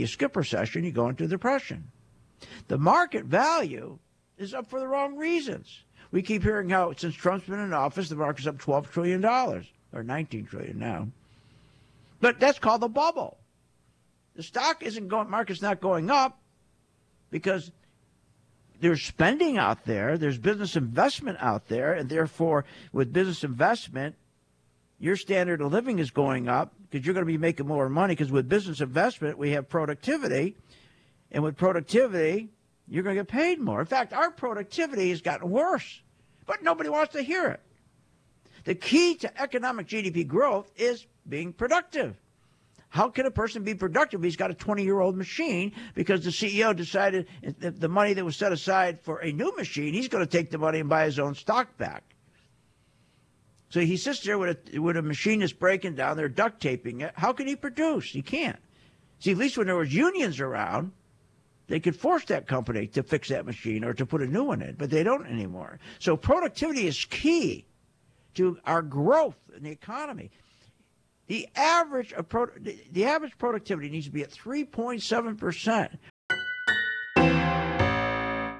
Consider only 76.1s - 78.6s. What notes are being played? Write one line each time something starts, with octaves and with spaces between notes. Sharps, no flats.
F#6 B6
F#6 A6 A#6
D#2 E3 C4 E7
A1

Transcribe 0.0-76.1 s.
You skip recession, you go into depression. The market value is up for the wrong reasons. We keep hearing how since Trump's been in office, the market's up 12 trillion dollars or 19 trillion now. But that's called the bubble. The stock isn't going, market's not going up because there's spending out there, there's business investment out there, and therefore, with business investment, your standard of living is going up because you're going to be making more money. Because with business investment, we have productivity, and with productivity, you're going to get paid more. In fact, our productivity has gotten worse, but nobody wants to hear it. The key to economic GDP growth is being productive. How can a person be productive he's got a 20 year old machine because the CEO decided the money that was set aside for a new machine, he's going to take the money and buy his own stock back. So he sits there with a, with a machine that's breaking down, they're duct taping it. How can he produce? He can't. See, at least when there was unions around, they could force that company to fix that machine or to put a new one in, but they don't anymore. So productivity is key to our growth in the economy. The average pro- the average productivity needs to be at 3.7 percent.